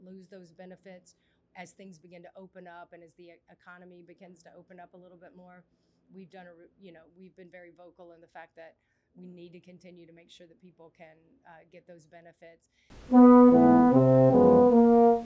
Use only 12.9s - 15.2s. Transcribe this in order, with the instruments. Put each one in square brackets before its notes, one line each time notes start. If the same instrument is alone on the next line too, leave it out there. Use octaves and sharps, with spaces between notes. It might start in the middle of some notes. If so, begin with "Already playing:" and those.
[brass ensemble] B3
G#2 E3 A3 B3
C3 C4
F#2 C#3 F3 G#3 B3
A#3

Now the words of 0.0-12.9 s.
lose those benefits as things begin to open up and as the economy begins to open up a little bit more. We've done a, you know, we've been very vocal in the fact that we need to continue to make sure that people can uh, get those benefits.